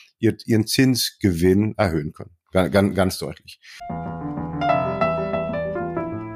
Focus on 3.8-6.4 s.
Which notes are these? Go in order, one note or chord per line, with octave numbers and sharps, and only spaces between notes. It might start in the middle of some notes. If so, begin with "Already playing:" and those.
Already playing: F5
E2
E2
D3
E2
D3
F5
F1 E5
G3
E2 E5
G3
E2 E5
E2 D5
G3
E2 F4
A#1 E4
A2